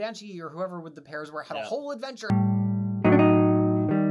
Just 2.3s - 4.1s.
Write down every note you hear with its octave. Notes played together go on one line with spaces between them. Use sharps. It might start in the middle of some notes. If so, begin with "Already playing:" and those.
Already playing: A2 G3
A2 F#3 D#4
D4
D#4
D#3 G3